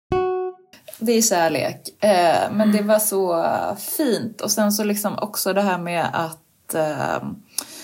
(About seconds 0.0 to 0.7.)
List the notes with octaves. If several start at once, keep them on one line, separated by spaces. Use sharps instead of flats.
F#4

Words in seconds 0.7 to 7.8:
Det är kärlek. Eh, men det var så fint. Och sen så liksom också det här med att eh,